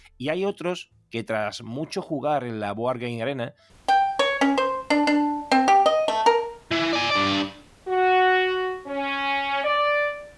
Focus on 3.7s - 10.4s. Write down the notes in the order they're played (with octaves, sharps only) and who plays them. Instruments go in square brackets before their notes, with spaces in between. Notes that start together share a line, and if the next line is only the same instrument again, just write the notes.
[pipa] G5
C#5
C#4
C5
D4
D4
C4
G4
D#5
A3
A#4
[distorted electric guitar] E3
D5 G#5
G2 D5
[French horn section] F#4
C#4
D5